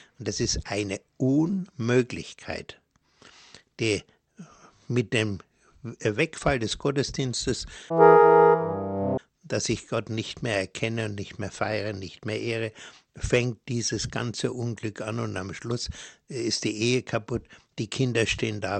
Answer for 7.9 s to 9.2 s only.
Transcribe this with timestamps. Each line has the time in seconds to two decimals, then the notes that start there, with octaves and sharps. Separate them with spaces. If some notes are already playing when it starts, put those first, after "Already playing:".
Already playing: E3
7.99 G#4 A#4
8.19 E3
8.60 G2
9.00 C3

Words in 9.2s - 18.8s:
dass ich Gott nicht mehr erkenne und nicht mehr feiere, nicht mehr ehre, fängt dieses ganze Unglück an und am Schluss ist die Ehe kaputt. Die Kinder stehen da.